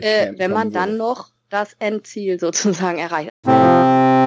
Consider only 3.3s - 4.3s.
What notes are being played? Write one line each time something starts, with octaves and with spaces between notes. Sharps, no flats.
A2 C3 C4
F3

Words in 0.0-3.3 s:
Äh, wenn man dann noch das Endziel sozusagen erreicht.